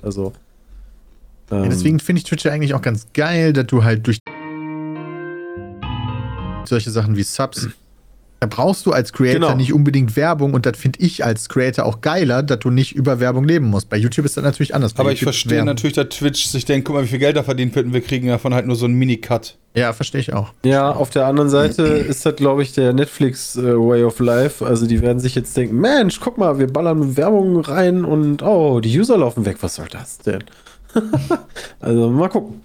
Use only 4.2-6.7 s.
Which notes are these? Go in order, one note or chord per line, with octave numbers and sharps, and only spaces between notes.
D#3 D#4 A#4
F4 C5
G2
C2 G#2 B2 G#4 A5 B5
A#4 C5 A5
F#1 A2 F#3 G#3 D#4 C6